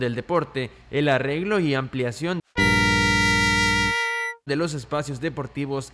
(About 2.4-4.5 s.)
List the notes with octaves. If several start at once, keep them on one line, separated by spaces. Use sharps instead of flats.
A#1 G2 A#4 B6